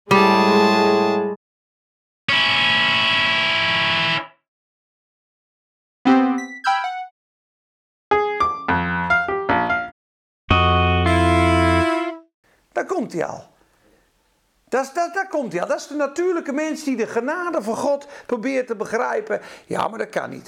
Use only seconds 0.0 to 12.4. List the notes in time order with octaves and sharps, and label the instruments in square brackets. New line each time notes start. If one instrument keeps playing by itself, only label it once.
[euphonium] A2 [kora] G3 [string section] G#3 [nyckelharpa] G#4 A5
[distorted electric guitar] C#4 E4
[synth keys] B3 C4 G4
B6
G5 B5 E6 F6 G6 G#6
F#5
[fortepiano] G#4
D6
F2
F5
G4
A#1
F5
[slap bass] F2 [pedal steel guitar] F#4 D#5
[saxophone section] E4 [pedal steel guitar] F4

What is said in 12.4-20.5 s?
Daar komt hij al. Dat, dat, daar komt hij al. Dat is de natuurlijke mens die de genade van God probeert te begrijpen. Ja, maar dat kan niet.